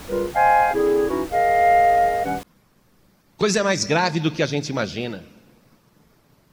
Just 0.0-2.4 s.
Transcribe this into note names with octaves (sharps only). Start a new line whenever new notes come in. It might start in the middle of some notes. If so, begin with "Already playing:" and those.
C#2 G3 F4 A#4 B4
C5 D#5 F5 G5 G#5
D3 C4 E4 G#4
E3 C#4 D#4 E4 F#4
G#4 A#4 D#5 F5
G2 D#3 G3 C#4 B4 F#5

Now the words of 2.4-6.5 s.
Coisa mais grave do que a gente imagina.